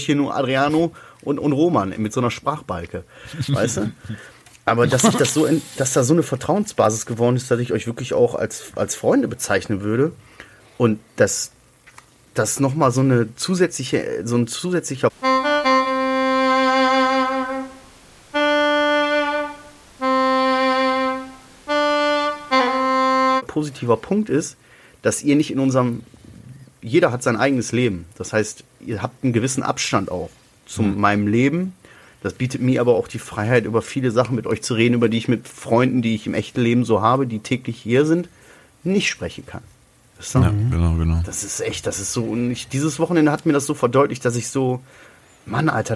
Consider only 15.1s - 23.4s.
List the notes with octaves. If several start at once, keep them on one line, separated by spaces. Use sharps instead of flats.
C4
D4
C4
C4
D4
C4
D4
C4
B3
C4